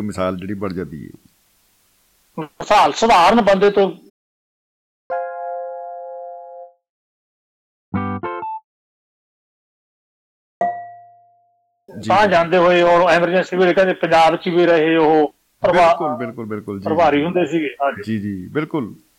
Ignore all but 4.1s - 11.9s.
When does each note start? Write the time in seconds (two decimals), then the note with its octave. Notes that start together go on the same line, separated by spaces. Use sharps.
5.10 C5 F5 G#5
7.94 G2 B3 G4
8.23 F4 A4 C5
8.42 A5
10.61 F5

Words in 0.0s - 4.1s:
ਮਿਸਾਲ ਜਿਹੜੀ ਬਣ ਜਾਂਦੀ ਹੈ। ਮਿਸਾਲ ਸਧਾਰਨ ਬੰਦੇ ਤੋਂ